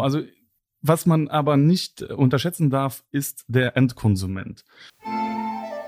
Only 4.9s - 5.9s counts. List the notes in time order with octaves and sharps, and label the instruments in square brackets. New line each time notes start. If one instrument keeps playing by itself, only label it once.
[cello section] A#2 A3 C4 F4 A4 [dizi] A5
[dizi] A#5
A5
G5
E5
D5